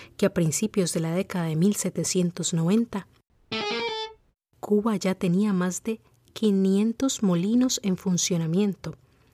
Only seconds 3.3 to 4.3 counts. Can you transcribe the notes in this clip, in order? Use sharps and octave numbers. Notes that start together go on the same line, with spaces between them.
A3
G#4
A#3
A#4
A4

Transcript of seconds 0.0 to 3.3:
que a principios de la década de 1790,